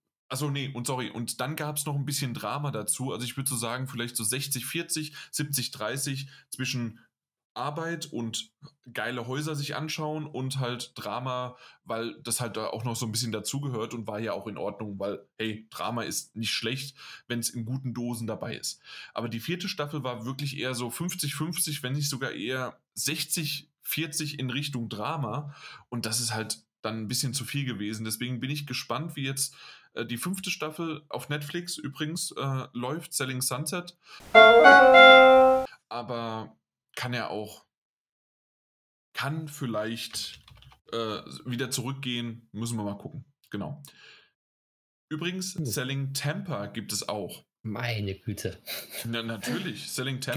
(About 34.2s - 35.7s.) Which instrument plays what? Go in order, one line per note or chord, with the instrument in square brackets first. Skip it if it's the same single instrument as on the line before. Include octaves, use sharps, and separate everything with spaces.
[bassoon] A3 [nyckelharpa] F5
[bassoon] A#3
D#4
[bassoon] C#4 [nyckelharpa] F#5
[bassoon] C4
[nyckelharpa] F5